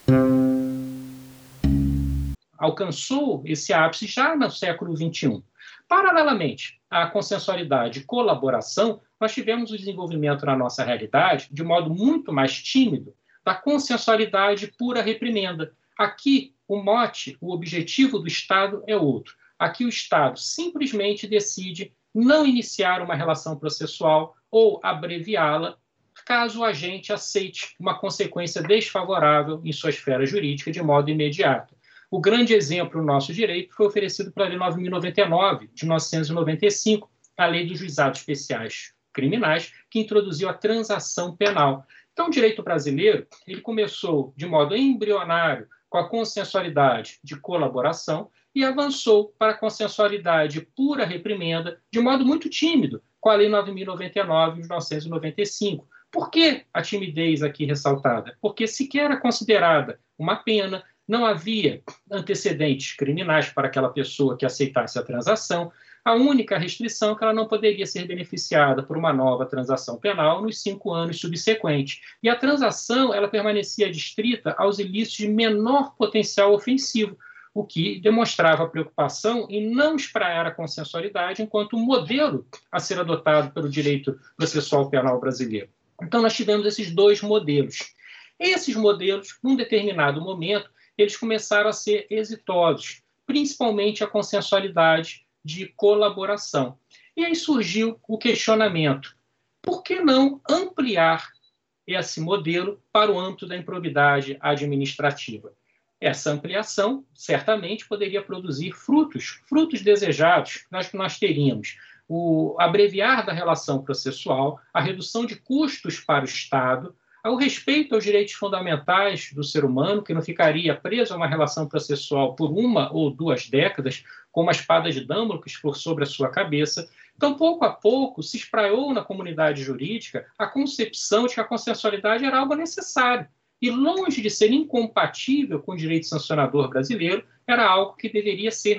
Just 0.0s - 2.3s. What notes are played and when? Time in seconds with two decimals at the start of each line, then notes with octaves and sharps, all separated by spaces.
0.08 C3
1.64 C#2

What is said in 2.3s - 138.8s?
alcançou esse ápice já no século XXI. Paralelamente à consensualidade e colaboração, nós tivemos o desenvolvimento na nossa realidade, de modo muito mais tímido, da consensualidade pura reprimenda. Aqui, o mote, o objetivo do Estado é outro. Aqui, o Estado simplesmente decide não iniciar uma relação processual ou abreviá-la, caso o agente aceite uma consequência desfavorável em sua esfera jurídica de modo imediato. O grande exemplo no nosso direito foi oferecido pela Lei 9.099, de 1995, a Lei dos Juizados Especiais Criminais, que introduziu a transação penal. Então, o direito brasileiro ele começou de modo embrionário com a consensualidade de colaboração e avançou para a consensualidade pura reprimenda de modo muito tímido com a Lei 9.099 de 1995. Por que a timidez aqui ressaltada? Porque sequer era considerada uma pena, não havia antecedentes criminais para aquela pessoa que aceitasse a transação, a única restrição é que ela não poderia ser beneficiada por uma nova transação penal nos cinco anos subsequentes. E a transação ela permanecia distrita aos ilícitos de menor potencial ofensivo, o que demonstrava preocupação em não espraiar a consensualidade enquanto modelo a ser adotado pelo direito processual penal brasileiro. Então, nós tivemos esses dois modelos. Esses modelos, num determinado momento, eles começaram a ser exitosos, principalmente a consensualidade de colaboração. E aí surgiu o questionamento: por que não ampliar esse modelo para o âmbito da improbidade administrativa? Essa ampliação certamente poderia produzir frutos, frutos desejados, nós, nós teríamos o abreviar da relação processual, a redução de custos para o Estado, ao respeito aos direitos fundamentais do ser humano, que não ficaria preso a uma relação processual por uma ou duas décadas, com uma espada de Damocles por sobre a sua cabeça. Então, pouco a pouco, se espraiou na comunidade jurídica a concepção de que a consensualidade era algo necessário. E longe de ser incompatível com o direito sancionador brasileiro, era algo que deveria ser